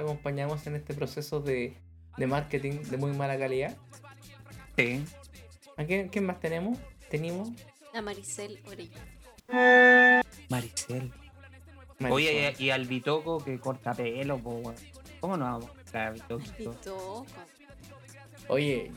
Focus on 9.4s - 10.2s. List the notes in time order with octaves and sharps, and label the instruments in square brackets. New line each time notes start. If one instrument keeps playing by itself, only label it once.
[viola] B3 A5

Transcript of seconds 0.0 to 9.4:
acompañamos en este proceso de, de marketing de muy mala calidad? Sí. ¿A quién, quién más tenemos? ¿Tenemos? La Maricel Orellana.